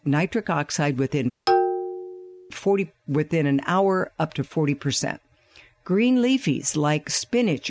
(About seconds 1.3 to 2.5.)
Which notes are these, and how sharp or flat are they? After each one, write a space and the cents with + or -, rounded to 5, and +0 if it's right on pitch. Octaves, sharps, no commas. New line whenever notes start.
F#4 -20 A#4 -35 G5 +0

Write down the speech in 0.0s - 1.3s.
nitric oxide within